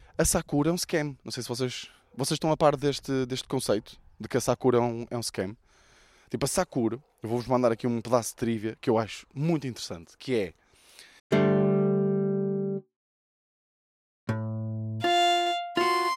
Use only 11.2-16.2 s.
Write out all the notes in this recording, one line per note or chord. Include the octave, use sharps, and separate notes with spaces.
D3 G3 A3 C5
A2
F4 F5
F4 F#4 C6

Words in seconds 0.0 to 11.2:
a Sakura é um scam. Não sei se vocês. Vocês estão a par deste, deste conceito de que a Sakura é um, é um scam. Tipo, a Sakura, eu vou-vos mandar aqui um pedaço de trivia que eu acho muito interessante, que é